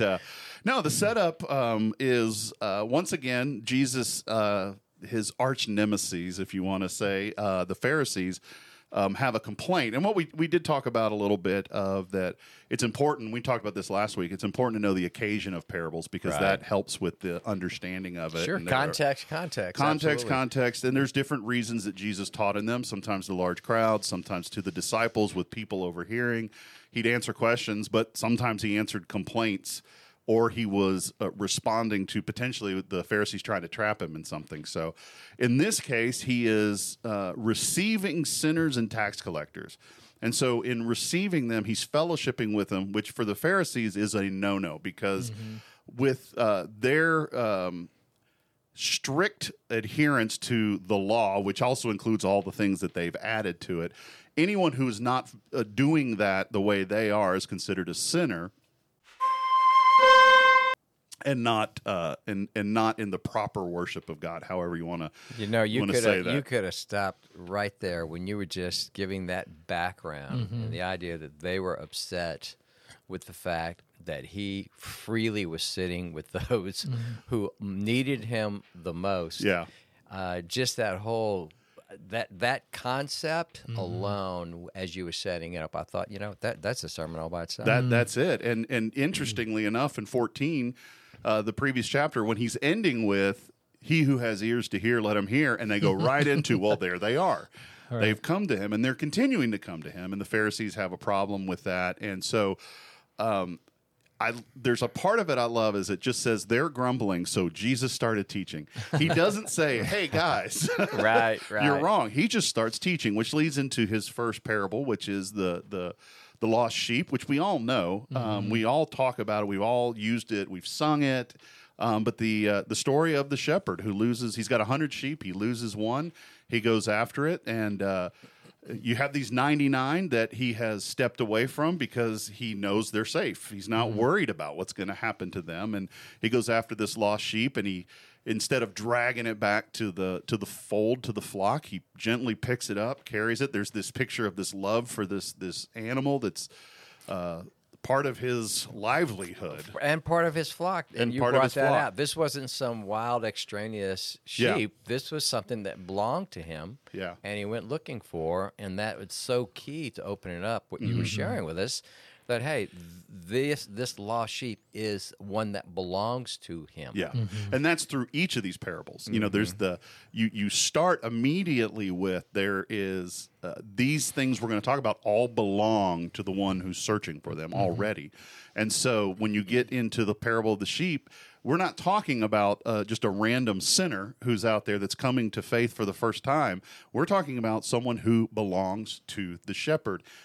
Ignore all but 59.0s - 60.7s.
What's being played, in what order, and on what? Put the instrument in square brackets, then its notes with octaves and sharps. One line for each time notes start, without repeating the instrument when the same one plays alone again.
[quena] C6
[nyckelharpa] C5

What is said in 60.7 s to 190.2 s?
and not uh, and and not in the proper worship of God. However, you want to You know, you could say have that. you could have stopped right there when you were just giving that background and the idea that they were upset with the fact that he freely was sitting with those who needed him the most. Yeah. uh, just that whole that that concept alone, as you were setting it up, I thought, you know, that that's a sermon all by itself. That that's it. And and interestingly enough, in fourteen, uh, the previous chapter, when he's ending with "He who has ears to hear, let him hear," and they go right into, well, there they are. They've come to him, and they're continuing to come to him, and the Pharisees have a problem with that, and so. Um, I, there's a part of it I love is it just says they're grumbling, so Jesus started teaching. He doesn't say, "Hey guys, right, right. you're wrong. He just starts teaching, which leads into his first parable, which is the the the lost sheep, which we all know. Um, we all talk about it. We've all used it. We've sung it. Um, but the uh, the story of the shepherd who loses, he's got a hundred sheep. He loses one. He goes after it, and uh, you have these 99 that he has stepped away from because he knows they're safe. He's not worried about what's going to happen to them and he goes after this lost sheep and he instead of dragging it back to the to the fold to the flock, he gently picks it up, carries it. There's this picture of this love for this this animal that's uh, part of his livelihood. and part of his flock. And, And you part of brought his that flock. out. This wasn't some wild, extraneous Yeah. sheep. This was something that belonged to him. Yeah. And he went looking for, and that was so key to opening up what you Mm-hmm. were sharing with us. That hey, this this lost sheep is one that belongs to him. Yeah, mm-hmm. and that's through each of these parables. You know, there's mm-hmm. the you you start immediately with there is uh, these things we're going to talk about all belong to the one who's searching for them mm-hmm. already, and so when you get into the parable of the sheep, we're not talking about uh, just a random sinner who's out there that's coming to faith for the first time. We're talking about someone who belongs to the shepherd,